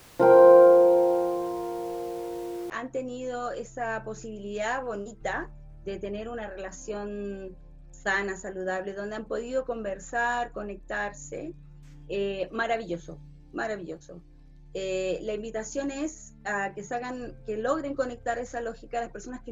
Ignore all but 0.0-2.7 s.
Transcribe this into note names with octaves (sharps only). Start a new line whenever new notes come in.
F3 A#4 G5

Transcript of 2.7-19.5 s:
han tenido esa posibilidad bonita de tener una relación sana, saludable, donde han podido conversar, conectarse, eh, maravilloso, maravilloso. Eh, la invitación es a que se hagan, que logren conectar esa lógica a las personas que